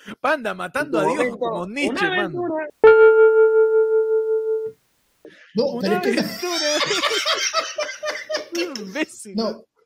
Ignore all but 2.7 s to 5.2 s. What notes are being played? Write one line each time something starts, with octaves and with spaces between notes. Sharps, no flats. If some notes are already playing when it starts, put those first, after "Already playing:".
A4 F6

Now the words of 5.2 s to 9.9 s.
No, una aventura. No,